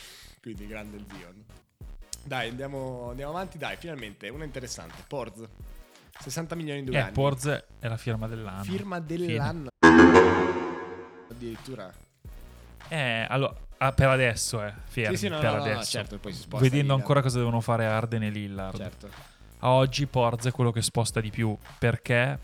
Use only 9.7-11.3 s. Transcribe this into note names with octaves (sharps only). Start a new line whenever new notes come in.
E2
F2
F#2